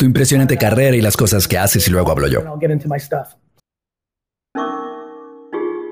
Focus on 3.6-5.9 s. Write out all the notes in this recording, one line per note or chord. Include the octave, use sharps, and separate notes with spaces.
C#4 D#4 A#4 E5 C#6 D6
D#4 F4 G4 G#4